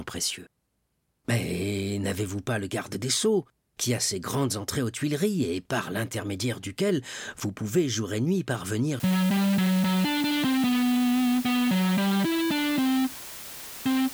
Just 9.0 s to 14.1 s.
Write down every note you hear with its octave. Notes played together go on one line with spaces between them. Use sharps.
F#3
G3
F#3
F#3
D4
D4
C4
B3
B3
F#3
G3
E4
D4
C4
C4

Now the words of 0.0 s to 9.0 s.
précieux. Mais n'avez-vous pas le garde des sceaux qui a ses grandes entrées aux Tuileries et par l'intermédiaire duquel vous pouvez jour et nuit parvenir